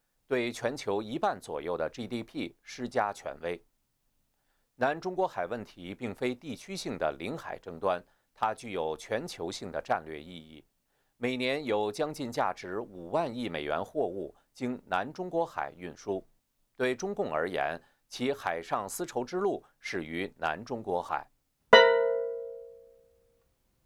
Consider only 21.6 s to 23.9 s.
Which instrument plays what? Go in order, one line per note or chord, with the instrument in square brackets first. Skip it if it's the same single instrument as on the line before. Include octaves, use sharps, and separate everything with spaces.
[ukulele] A#4 [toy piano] C5 E5 E6 [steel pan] B5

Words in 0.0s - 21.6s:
对全球一半左右的 GDP 施加权威。南中国海问题并非地区性的领海争端，它具有全球性的战略意义。每年有将近价值五万亿美元货物经南中国海运输，对中共而言，其海上丝绸之路始于南中国海。